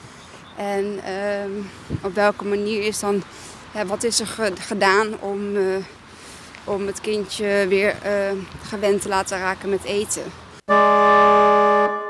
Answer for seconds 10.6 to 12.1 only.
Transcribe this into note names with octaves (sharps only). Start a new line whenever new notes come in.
G#3 D5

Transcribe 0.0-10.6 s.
En ehm, op welke manier is dan, ja, wat is er gedaan om, om het kindje weer gewend te laten raken met eten.